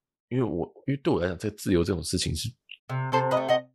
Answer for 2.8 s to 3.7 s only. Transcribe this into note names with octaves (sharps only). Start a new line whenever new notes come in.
C3
C3 A4 C5
B4 D#5
A3
D#5 F#5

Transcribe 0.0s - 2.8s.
因为我因为对我来讲，这个自由这种事情是